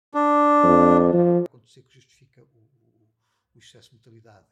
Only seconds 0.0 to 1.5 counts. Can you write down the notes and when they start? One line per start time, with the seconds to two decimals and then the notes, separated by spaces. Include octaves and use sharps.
0.14 D4
0.64 F2
1.13 F3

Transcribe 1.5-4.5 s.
acontecer que justifica o, o excesso de mortalidade.